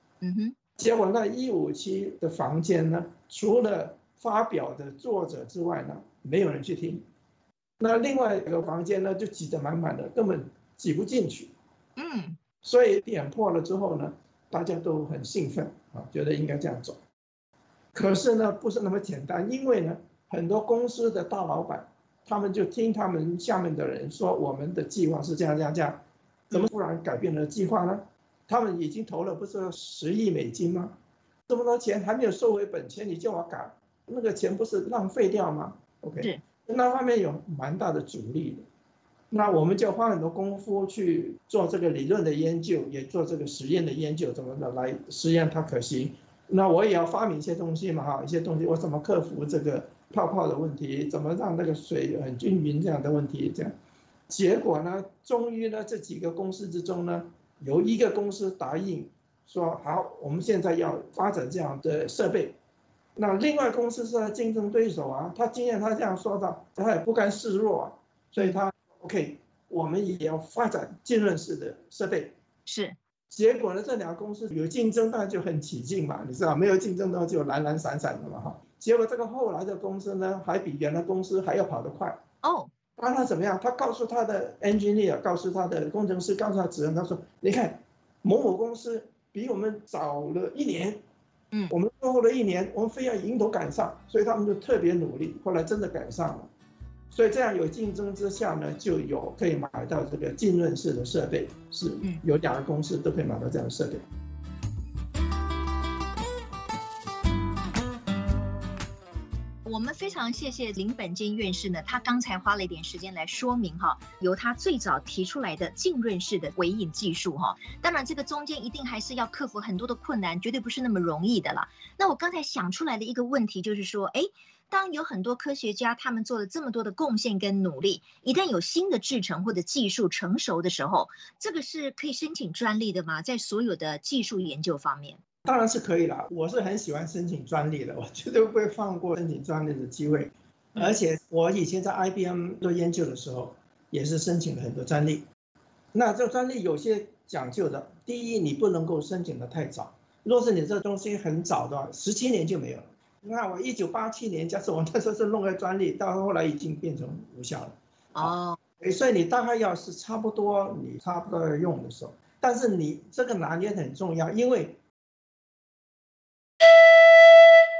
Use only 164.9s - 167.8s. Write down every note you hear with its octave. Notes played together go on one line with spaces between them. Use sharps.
E5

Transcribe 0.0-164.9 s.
嗯哼。结果那一五七的房间呢，除了发表的作者之外呢，没有人去听。那另外一个房间呢，就挤得满满的，根本挤不进去。嗯，所以点破了之后呢，大家都很兴奋啊，觉得应该这样走。可是呢，不是那么简单，因为呢，很多公司的大老板，他们就听他们下面的人说，我们的计划是这样这样这样，怎么突然改变了计划呢？他们已经投了不是十亿美金吗？这么多钱还没有收回本钱，你叫我改，那个钱不是浪费掉吗？OK，那方面有蛮大的阻力的。那我们就花很多功夫去做这个理论的研究，也做这个实验的研究，怎么的来实验它可行。那我也要发明一些东西嘛，哈，一些东西我怎么克服这个泡泡的问题，怎么让那个水很均匀这样的问题，这样。结果呢，终于呢，这几个公司之中呢。有一个公司答应说好，我们现在要发展这样的设备。那另外公司是他竞争对手啊，他经验他这样说到，他也不甘示弱啊，所以他 OK，我们也要发展浸润式的设备。是，结果呢，这两个公司有竞争，当然就很起劲嘛，你知道，没有竞争的话就懒懒散散的嘛哈。结果这个后来的公司呢，还比原来公司还要跑得快哦。那他怎么样？他告诉他的 engineer，告诉他的工程师，告诉他职员，他说：“你看，某某公司比我们早了一年，嗯，我们落后了一年，我们非要迎头赶上，所以他们就特别努力。后来真的赶上了，所以这样有竞争之下呢，就有可以买到这个浸润式的设备，是有两个公司都可以买到这样的设备。”我们非常谢谢林本坚院士呢，他刚才花了一点时间来说明哈，由他最早提出来的浸润式的微影技术哈，当然这个中间一定还是要克服很多的困难，绝对不是那么容易的啦。那我刚才想出来的一个问题就是说，哎，当有很多科学家他们做了这么多的贡献跟努力，一旦有新的制程或者技术成熟的时候，这个是可以申请专利的吗？在所有的技术研究方面？当然是可以了，我是很喜欢申请专利的， 我绝对不会放过申请专利的机会。而且我以前在 IBM 做研究的时候，也是申请了很多专利。那这个专利有些讲究的，第一，你不能够申请的太早。若是你这东西很早的话，十七年就没有了。你看我一九八七年，假设我那时候是弄个专利，到后来已经变成无效了。哦，所以你大概要是差不多，你差不多要用的时候，但是你这个拿捏很重要，因为。